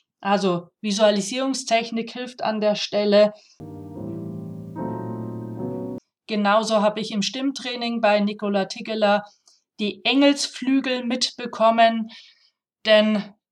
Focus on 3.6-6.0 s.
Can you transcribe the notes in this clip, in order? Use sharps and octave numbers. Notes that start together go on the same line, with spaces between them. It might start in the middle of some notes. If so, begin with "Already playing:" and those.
Already playing: G2 D#3 G3 A#3 D4
A2 E3 G3 C4
A#2 F#3 A3 C4 D#4
C#3 F#3 B3